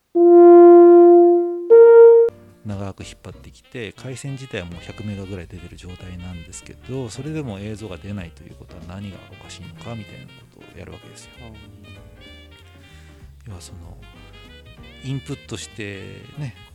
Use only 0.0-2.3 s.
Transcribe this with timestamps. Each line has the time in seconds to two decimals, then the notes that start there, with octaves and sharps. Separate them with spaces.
0.17 F4
1.71 A#4